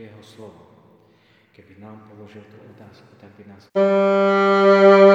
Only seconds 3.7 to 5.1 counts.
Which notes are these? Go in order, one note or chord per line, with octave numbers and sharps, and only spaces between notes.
G3